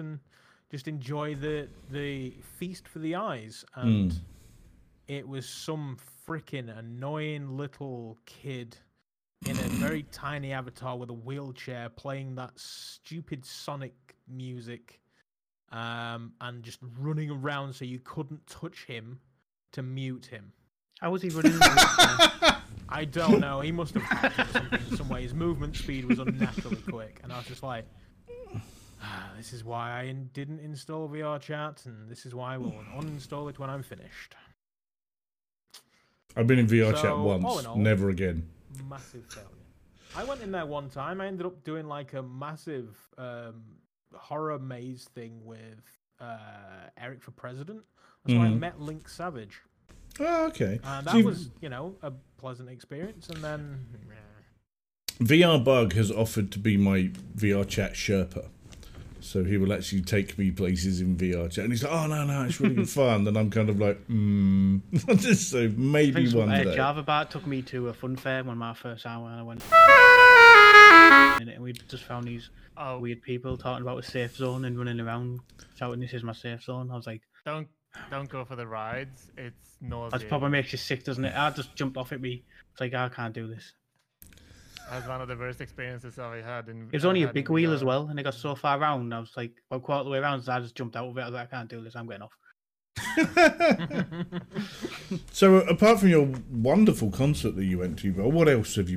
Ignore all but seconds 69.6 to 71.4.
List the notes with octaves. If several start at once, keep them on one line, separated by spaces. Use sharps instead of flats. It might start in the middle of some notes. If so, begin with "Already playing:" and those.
E5
C#5
B4
B4
A#4
G#4
G#4
E4
C#4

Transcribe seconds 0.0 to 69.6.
and just enjoy the the feast for the eyes. And Mm. it was some freaking annoying little kid in a very tiny avatar with a wheelchair playing that stupid Sonic music um, and just running around so you couldn't touch him to mute him. How was he running? I don't know. He must have hacked it or something in some way. His movement speed was unnaturally quick, and I was just like, "This is why I didn't install VR chat, and this is why I will uninstall it when I'm finished." I've been in VR chat So, all once, in all- never again. Massive failure. I went in there one time. I ended up doing like a massive um, horror maze thing with uh, Eric for President. That's why I Mhm. met Link Savage, Oh, okay. and that you've- was, you know, a pleasant experience. And then, VR Bug has offered to be my VR chat Sherpa. So he will actually take me places in VR chat. And he's like, oh, no, no, it's really fun. And I'm kind of like, hmm. so I maybe think some, one uh, day. Java Bar took me to a fun fair when my first hour and I went